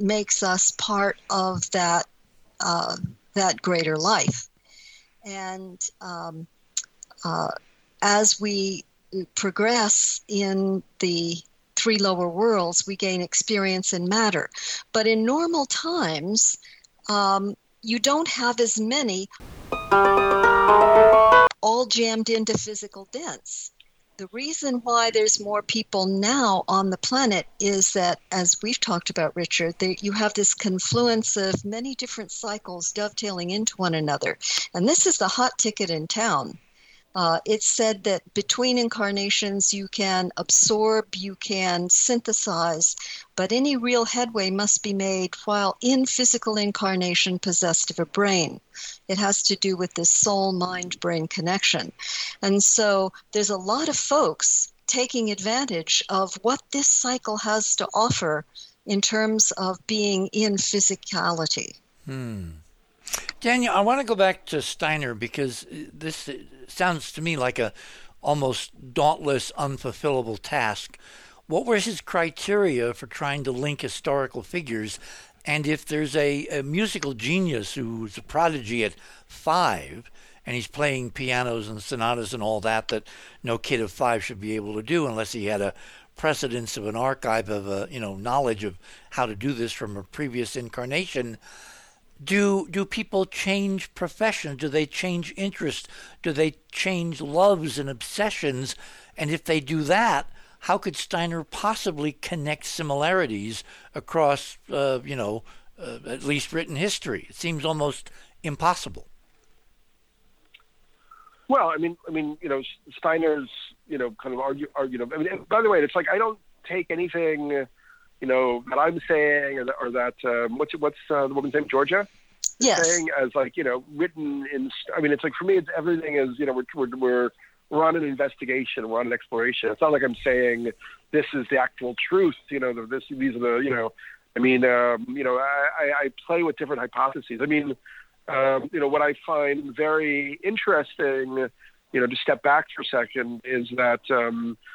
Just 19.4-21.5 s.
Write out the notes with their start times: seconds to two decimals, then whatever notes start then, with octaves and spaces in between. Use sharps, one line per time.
19.72 D#6
19.91 G3
20.05 D5
20.17 D#6
20.31 D5
20.43 A#4
20.68 G#3
20.81 E5
20.95 A4
21.13 C#6
21.32 B4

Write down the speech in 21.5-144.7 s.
all jammed into physical dents. The reason why there's more people now on the planet is that, as we've talked about, Richard, that you have this confluence of many different cycles dovetailing into one another. And this is the hot ticket in town. Uh, it's said that between incarnations you can absorb, you can synthesize, but any real headway must be made while in physical incarnation possessed of a brain. It has to do with this soul mind brain connection. And so there's a lot of folks taking advantage of what this cycle has to offer in terms of being in physicality. Hmm. Daniel, I want to go back to Steiner because this sounds to me like a almost dauntless, unfulfillable task. What were his criteria for trying to link historical figures? And if there's a, a musical genius who's a prodigy at five, and he's playing pianos and sonatas and all that that no kid of five should be able to do unless he had a precedence of an archive of a you know knowledge of how to do this from a previous incarnation do do people change profession do they change interest do they change loves and obsessions and if they do that how could Steiner possibly connect similarities across, uh, you know, uh, at least written history? It seems almost impossible. Well, I mean, I mean, you know, Steiner's, you know, kind of argue, argue. I mean, by the way, it's like I don't take anything, you know, that I'm saying or that, or that um, what's what's uh, the woman's name, Georgia? Yes. Saying as like you know written in. I mean, it's like for me, it's everything is you know we're we're we're, we're on an investigation, we're on an exploration. It's not like I'm saying this is the actual truth. You know, this these are the you know. I mean, um, you know, I, I play with different hypotheses. I mean, um, you know, what I find very interesting, you know, to step back for a second, is that um,